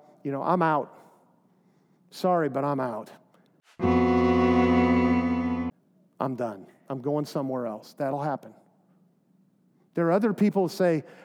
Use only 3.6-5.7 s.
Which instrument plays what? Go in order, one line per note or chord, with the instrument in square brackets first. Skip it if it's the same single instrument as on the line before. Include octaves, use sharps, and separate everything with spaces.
[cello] F2 B3 [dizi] F#4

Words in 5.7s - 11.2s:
I'm done. I'm going somewhere else. That'll happen. There are other people who say,